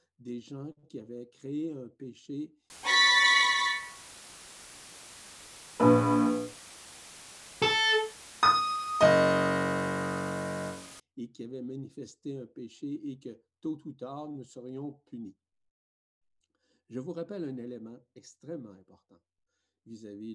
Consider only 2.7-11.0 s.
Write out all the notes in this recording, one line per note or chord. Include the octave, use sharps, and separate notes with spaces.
B5 C#6 A6 B6
A#1 B4
A4
D#6
F#1 D#5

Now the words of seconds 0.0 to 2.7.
des gens qui avaient créé un péché